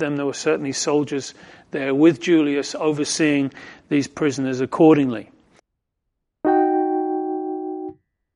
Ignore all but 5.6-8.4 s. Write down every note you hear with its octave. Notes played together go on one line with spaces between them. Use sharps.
D#4 F#4 G5